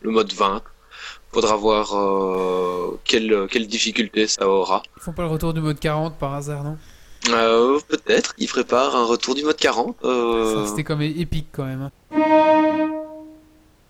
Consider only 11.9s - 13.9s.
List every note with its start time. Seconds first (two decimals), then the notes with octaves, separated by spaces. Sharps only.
12.13 D#4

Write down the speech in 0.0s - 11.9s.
le mode 20 faudra voir euh, quelle, quelle difficulté ça aura. Ils font pas le retour du mode 40 par hasard, non? Euh, Peut-être qu'ils préparent un retour du mode 40. euh, C'était comme épique quand même, hein.